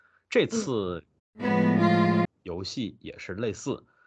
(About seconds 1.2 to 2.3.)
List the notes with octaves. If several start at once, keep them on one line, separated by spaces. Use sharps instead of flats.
A2 F3 G#3 B3
F4